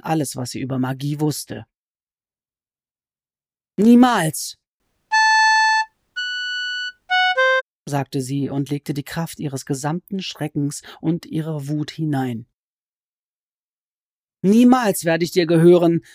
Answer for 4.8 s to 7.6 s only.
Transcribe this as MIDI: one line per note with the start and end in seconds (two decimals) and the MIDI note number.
5.12 5.80 81
6.17 6.88 90
7.11 7.31 78
7.37 7.59 72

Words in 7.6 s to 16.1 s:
sagte sie und legte die Kraft ihres gesamten Schreckens und ihrer Wut hinein. Niemals werde ich dir gehören,